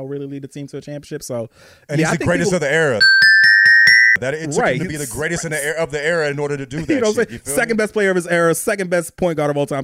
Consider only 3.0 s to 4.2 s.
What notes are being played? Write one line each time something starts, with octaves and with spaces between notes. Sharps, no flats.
G6
A6
A#6
A#6
B6